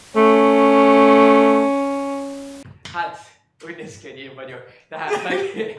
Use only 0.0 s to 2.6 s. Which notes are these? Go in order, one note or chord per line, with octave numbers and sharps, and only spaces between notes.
A3 C#4